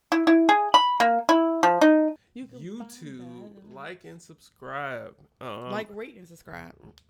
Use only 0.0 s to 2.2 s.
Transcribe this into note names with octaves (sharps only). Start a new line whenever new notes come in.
E4
E4
G#4
B5
A#3
E4
F3
D#4